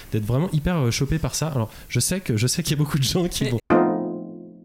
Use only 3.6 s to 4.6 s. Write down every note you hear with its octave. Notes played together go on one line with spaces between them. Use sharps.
F3 A3 B3 C4 D#4 F4